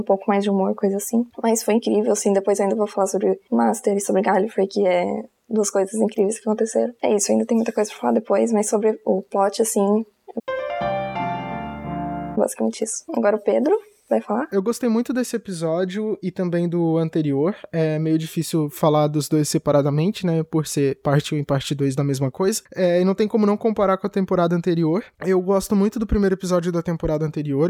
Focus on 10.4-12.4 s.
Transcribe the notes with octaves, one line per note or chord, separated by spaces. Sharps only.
C5
D5
F5
C2 D5 G5
C3 F3 F5 A5
D2
D3 F3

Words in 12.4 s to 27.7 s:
basicamente isso. Agora o Pedro vai falar? Eu gostei muito desse episódio e também do anterior. É meio difícil falar dos dois separadamente, né? Por ser parte 1 e parte 2 da mesma coisa. É, e não tem como não comparar com a temporada anterior. Eu gosto muito do primeiro episódio da temporada anterior.